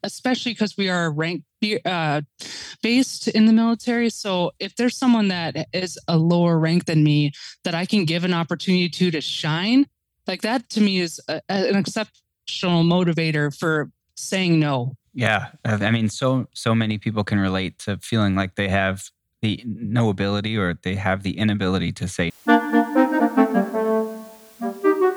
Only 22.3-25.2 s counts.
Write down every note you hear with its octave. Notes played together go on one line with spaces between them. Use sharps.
A#3 D4
A#3 D4
C4 D#4
D#4
A#3 D4
A3 C4
G3 A#3
A3
G3 A#3
D#4 G4
F#4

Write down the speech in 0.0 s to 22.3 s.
especially because we are rank uh, based in the military. So if there's someone that is a lower rank than me that I can give an opportunity to to shine, like that to me is a, an exceptional motivator for saying no. Yeah, I mean, so so many people can relate to feeling like they have the no ability or they have the inability to say